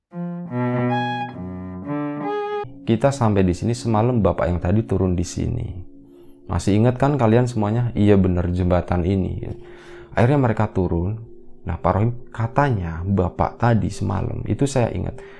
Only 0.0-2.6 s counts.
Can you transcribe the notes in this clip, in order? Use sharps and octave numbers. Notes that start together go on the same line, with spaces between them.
F3
B2
G#5
F#2
D3
G#4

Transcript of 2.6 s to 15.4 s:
Kita sampai di sini semalam bapak yang tadi turun di sini. Masih ingat kan kalian semuanya? Iya benar jembatan ini. Akhirnya mereka turun. Nah, Pak Rohim katanya bapak tadi semalam itu saya ingat